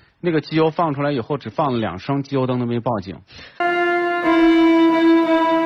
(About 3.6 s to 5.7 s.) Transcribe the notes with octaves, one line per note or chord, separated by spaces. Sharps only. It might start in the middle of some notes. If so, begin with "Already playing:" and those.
Already playing: F4
E4
E4
E4